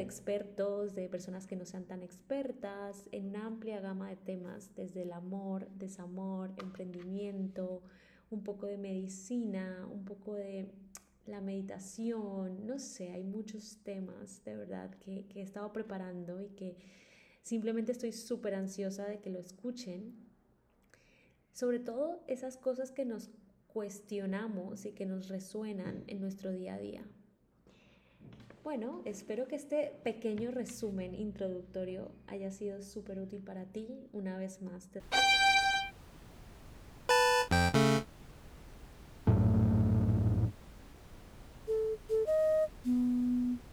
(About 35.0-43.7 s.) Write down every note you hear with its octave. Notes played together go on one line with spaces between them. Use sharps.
G5
B4 A5
F2 G5
C#3 A3
A#1 F#2 A2 A3
A4
A4
D#5
B3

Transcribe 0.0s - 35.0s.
expertos, de personas que no sean tan expertas, en una amplia gama de temas, desde el amor, desamor, emprendimiento, un poco de medicina, un poco de la meditación, no sé, hay muchos temas de verdad que, que he estado preparando y que simplemente estoy súper ansiosa de que lo escuchen. Sobre todo esas cosas que nos cuestionamos y que nos resuenan en nuestro día a día. Bueno, espero que este pequeño resumen introductorio haya sido súper útil para ti. Una vez más te